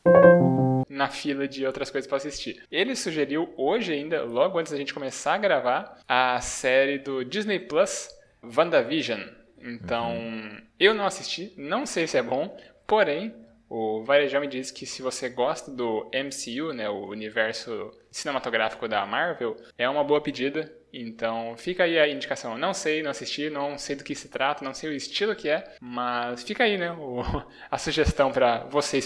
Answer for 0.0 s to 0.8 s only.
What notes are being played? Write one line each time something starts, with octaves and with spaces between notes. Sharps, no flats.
F3 C5
C#5
F3 C5
C3
C3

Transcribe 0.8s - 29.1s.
na fila de outras coisas para assistir. Ele sugeriu hoje ainda, logo antes da gente começar a gravar, a série do Disney Plus, WandaVision. Então, uhum. eu não assisti, não sei se é bom, porém, o Varejão me disse que se você gosta do MCU, né, o universo cinematográfico da Marvel, é uma boa pedida Então fica aí a indicação. Não sei, não assisti, não sei do que se trata, não sei o estilo que é, mas fica aí, né? O, a sugestão para vocês,